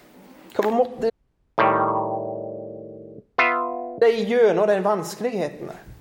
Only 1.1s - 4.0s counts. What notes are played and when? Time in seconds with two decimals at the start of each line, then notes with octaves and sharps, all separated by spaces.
1.58 A2 D#3 G3
3.38 B3 F4 E5